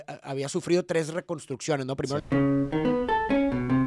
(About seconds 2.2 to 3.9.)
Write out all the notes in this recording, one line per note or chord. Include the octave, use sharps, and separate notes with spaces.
C#3
D#3
B3
A4
C#4
B2
C3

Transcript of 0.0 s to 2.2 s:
había sufrido tres reconstrucciones, ¿no? Primero Sí.